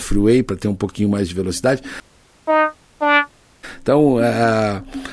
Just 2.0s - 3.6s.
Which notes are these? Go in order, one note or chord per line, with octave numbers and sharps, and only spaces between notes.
D#4
D4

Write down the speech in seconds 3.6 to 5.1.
Então, uh,